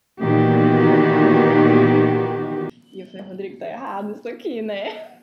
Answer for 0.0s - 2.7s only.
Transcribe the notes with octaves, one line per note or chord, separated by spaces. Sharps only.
A#2 D#3 E3 B3 F#4 G4